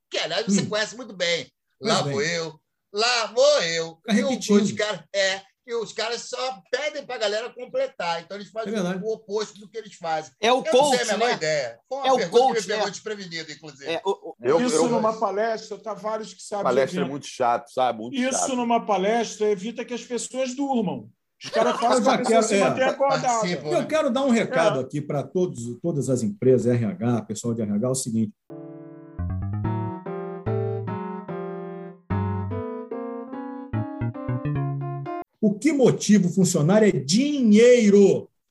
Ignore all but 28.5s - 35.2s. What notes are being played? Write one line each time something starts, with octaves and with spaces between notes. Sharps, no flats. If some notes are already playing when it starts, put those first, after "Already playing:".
Already playing: D3 E3
F2
F#2
G2
G#2
A2 E3 F#3
F3 G3
A2 G3 A3
F#3 G#3
F3 G3
G2 F#3 G#3
A3 B3
A#3 C4
C4
B3 C#4
A2 C#4 D#4
A#2
C4 D4
B2
D3
C#3 F4
F4
D#4 F4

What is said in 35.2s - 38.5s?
o que motiva o funcionário é dinheiro.